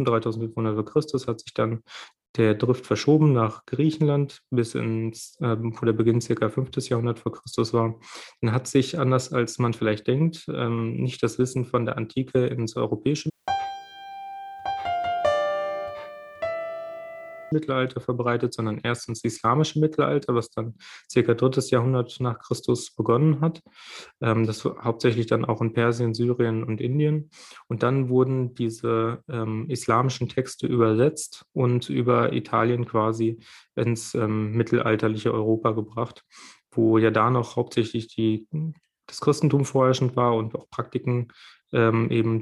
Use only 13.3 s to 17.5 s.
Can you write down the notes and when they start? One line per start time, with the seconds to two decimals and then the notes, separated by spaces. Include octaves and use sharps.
13.48 G5
14.66 G5
14.85 F5
15.04 F5
15.25 D5
16.42 E5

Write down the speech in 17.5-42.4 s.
Mittelalter verbreitet, sondern erst ins islamische Mittelalter, was dann circa 3. Jahrhundert nach Christus begonnen hat. Ähm, das hauptsächlich dann auch in Persien, Syrien und Indien. Und dann wurden diese ähm, islamischen Texte übersetzt und über Italien quasi ins ähm, mittelalterliche Europa gebracht, wo ja da noch hauptsächlich die, das Christentum vorherrschend war und auch Praktiken ähm, eben